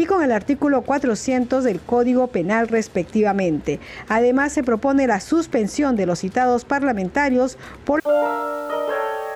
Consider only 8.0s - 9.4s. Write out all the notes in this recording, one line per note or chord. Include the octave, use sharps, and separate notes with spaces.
D4 F5
A#4 E5
A#4 D#5
A4 C5 C#5 G5